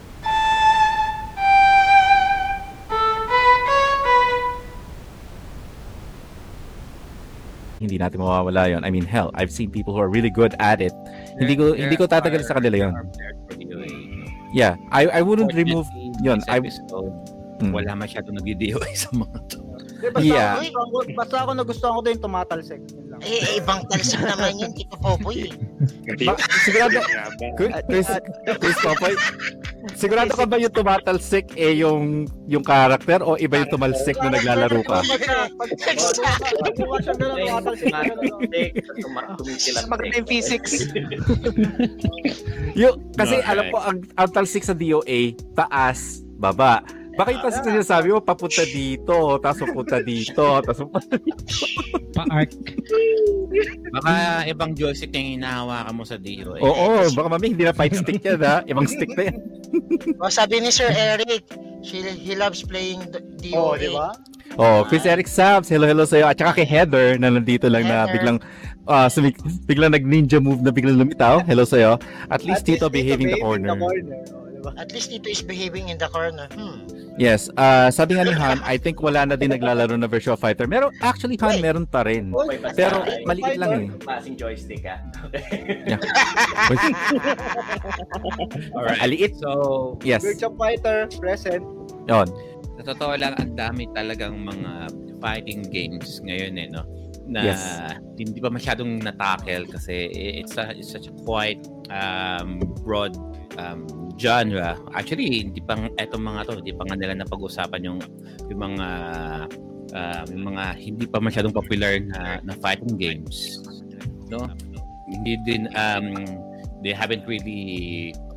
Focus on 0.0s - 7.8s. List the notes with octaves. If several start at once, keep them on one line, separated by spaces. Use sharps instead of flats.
A5
G5
A4
B4
C#5
B4